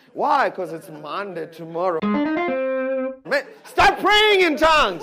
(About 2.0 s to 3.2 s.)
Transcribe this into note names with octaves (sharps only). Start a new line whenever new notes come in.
G#3
D4
D#4
F4
C4